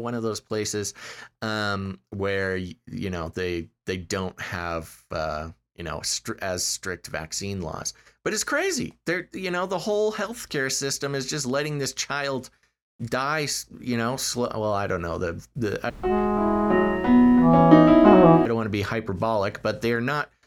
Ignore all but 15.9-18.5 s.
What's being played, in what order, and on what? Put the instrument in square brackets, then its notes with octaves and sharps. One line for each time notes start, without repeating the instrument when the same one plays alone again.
[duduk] G#3 [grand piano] F#4
[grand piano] E4
F#3
B3
[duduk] E3 [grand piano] B3
[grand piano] C#4
D#4
E4
[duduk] G#3 [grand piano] F#4
[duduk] F#3
E3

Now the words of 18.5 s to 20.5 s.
don't want to be hyperbolic, but they're not